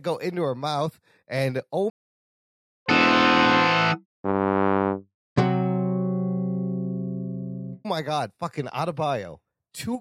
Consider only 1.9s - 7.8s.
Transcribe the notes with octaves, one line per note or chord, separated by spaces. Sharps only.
E1 E3 A4 C5 F#5 D#6 E6
G2
C3 F#3 F#4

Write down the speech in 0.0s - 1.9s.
go into her mouth. And oh